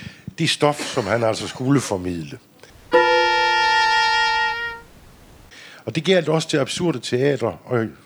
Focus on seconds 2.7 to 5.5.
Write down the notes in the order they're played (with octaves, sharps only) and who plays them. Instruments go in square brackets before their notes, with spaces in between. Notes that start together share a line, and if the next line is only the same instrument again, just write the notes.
[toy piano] F4 B4 [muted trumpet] A#4 [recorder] A5